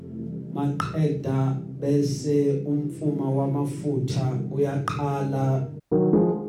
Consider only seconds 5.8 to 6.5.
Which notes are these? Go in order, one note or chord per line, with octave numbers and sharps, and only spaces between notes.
D#3 F#3
F3 G#3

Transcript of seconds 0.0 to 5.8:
Maqeda bese umfuma wamafutha uyaqala